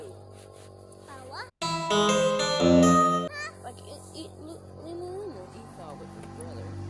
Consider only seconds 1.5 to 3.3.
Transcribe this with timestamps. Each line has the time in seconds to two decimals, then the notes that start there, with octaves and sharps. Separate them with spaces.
1.62 E4
1.91 G#3
2.09 C5
2.39 D4
2.60 F2
2.83 D#5